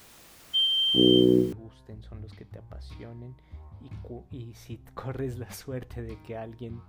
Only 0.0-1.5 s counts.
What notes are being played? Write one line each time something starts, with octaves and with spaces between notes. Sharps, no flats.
G7
B1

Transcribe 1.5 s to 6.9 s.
gusten, son los que te apasionen y, y, si corres la suerte de que alguien